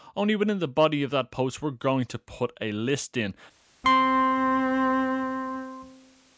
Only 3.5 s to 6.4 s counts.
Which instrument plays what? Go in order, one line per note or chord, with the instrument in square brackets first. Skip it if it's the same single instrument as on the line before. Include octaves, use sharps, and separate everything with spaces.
[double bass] C4 [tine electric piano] C6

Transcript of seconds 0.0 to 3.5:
only within the body of that post, we're going to put a list in.